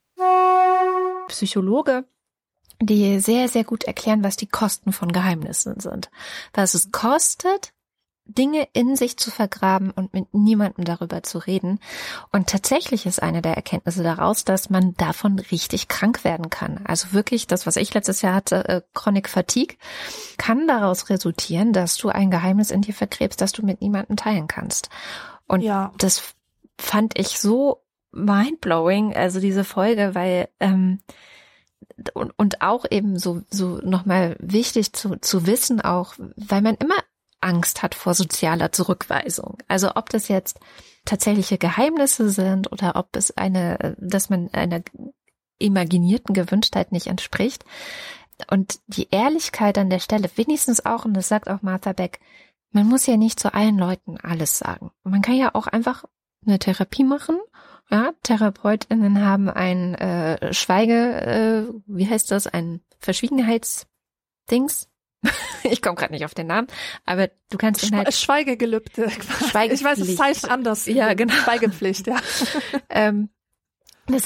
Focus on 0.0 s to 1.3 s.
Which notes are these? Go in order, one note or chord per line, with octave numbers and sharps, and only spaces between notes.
F#4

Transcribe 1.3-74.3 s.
Psychologe, die sehr, sehr gut erklären, was die Kosten von Geheimnissen sind. Was es kostet, Dinge in sich zu vergraben und mit niemandem darüber zu reden. Und tatsächlich ist eine der Erkenntnisse daraus, dass man davon richtig krank werden kann. Also wirklich das, was ich letztes Jahr hatte, äh, Chronic Fatigue, kann daraus resultieren, dass du ein Geheimnis in dir vergräbst, das du mit niemandem teilen kannst. Und ja. das fand ich so mindblowing, also diese Folge, weil ähm, und, und auch eben so, so nochmal wichtig zu, zu wissen auch, weil man immer Angst hat vor sozialer Zurückweisung. Also ob das jetzt tatsächliche Geheimnisse sind oder ob es eine, dass man einer imaginierten Gewünschtheit nicht entspricht. Und die Ehrlichkeit an der Stelle, wenigstens auch, und das sagt auch Martha Beck, man muss ja nicht zu allen Leuten alles sagen. Man kann ja auch einfach eine Therapie machen ja, TherapeutInnen haben ein äh, Schweige, äh, wie heißt das, ein Verschwiegenheitsdings. ich komme gerade nicht auf den Namen, aber du kannst Schwe halt Schweigegelübde. Schweigepflicht. Ich weiß, es heißt anders. Ja, genau. Schweigepflicht, ja. ähm, das